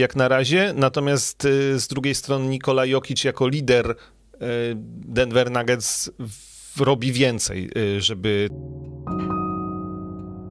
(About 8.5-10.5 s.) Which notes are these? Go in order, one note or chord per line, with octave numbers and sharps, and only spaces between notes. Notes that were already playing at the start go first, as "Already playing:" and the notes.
Already playing: D#2 C#3 F#3
G#1 F#2 D#3 F#3 D#6
D#6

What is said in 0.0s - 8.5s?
jak na razie, natomiast y, z drugiej strony Nikola Jokic jako lider y, Denver Nuggets robi więcej, y, żeby